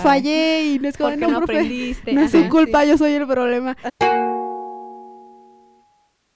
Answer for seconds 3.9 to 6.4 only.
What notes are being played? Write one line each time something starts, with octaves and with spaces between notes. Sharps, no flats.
A#3 F#4 G#5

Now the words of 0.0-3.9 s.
fallé y no es como "No, no profe, aprendiste". No es su culpa, yo soy el problema.